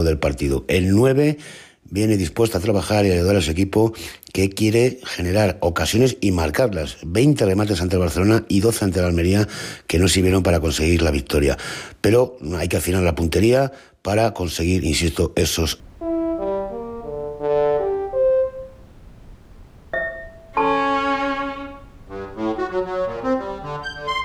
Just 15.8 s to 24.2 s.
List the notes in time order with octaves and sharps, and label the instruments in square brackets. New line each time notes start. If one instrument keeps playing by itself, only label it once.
[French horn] E4
G3
A#3
D3
D3
G4
C5
[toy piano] E5
[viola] C#4 [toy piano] A4 A5 C6
[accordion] G2
A2
F#4
F#3
F#3
A#2
C4
G3
D3
G6
D3
C6